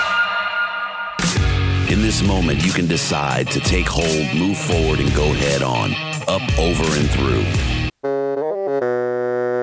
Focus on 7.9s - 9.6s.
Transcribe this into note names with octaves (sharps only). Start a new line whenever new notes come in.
C#3
C#3
D#3
G#3
G3
C#3
B2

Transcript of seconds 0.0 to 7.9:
In this moment, you can decide to take hold, move forward, and go head on, up, over, and through.